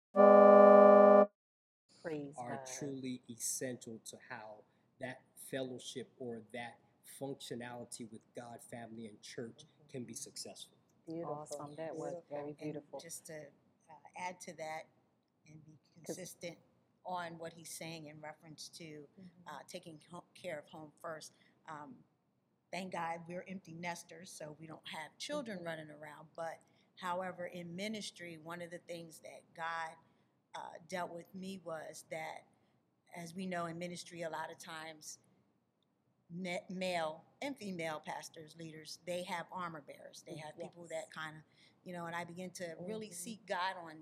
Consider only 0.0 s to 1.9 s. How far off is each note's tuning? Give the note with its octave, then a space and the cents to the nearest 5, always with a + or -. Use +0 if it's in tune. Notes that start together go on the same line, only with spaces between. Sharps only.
G#3 -20 B3 +35 D5 +0